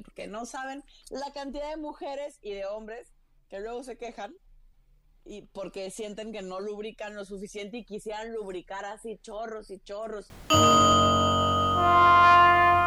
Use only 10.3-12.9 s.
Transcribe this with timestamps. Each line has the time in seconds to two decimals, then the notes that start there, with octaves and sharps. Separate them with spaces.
10.50 F#1 D#4 D#6 F#7 G7
11.76 F4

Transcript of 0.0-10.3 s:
porque no saben la cantidad de mujeres y de hombres que luego se quejan y porque sienten que no lubrican lo suficiente y quisieran lubricar así chorros y chorros